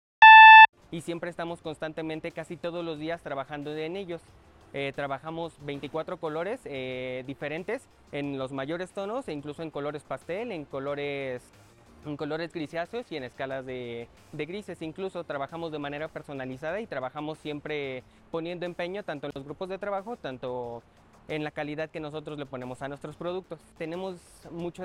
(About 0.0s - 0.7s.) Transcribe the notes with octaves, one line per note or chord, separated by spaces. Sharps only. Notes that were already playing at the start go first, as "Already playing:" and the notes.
A5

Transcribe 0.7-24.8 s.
y siempre estamos constantemente, casi todos los días, trabajando en ellos. Eh, trabajamos 24 colores eh, diferentes en los mayores tonos e incluso en colores pastel, en colores, en colores grisáceos y en escalas de, de, grises. Incluso trabajamos de manera personalizada y trabajamos siempre poniendo empeño tanto en los grupos de trabajo, tanto en la calidad que nosotros le ponemos a nuestros productos. Tenemos mucho